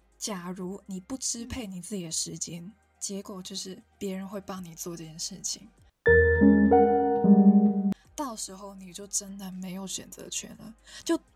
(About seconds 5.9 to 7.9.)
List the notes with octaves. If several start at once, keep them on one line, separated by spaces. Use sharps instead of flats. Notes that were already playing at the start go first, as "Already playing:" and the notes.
E2 A#4 A6
G#3 C#4
A#4 F#5
G3 G#3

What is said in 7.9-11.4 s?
到时候你就真的没有选择权了。就